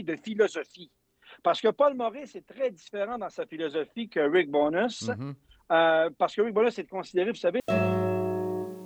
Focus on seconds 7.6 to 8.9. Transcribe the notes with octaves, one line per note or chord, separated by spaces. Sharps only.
G#2 F#3 E5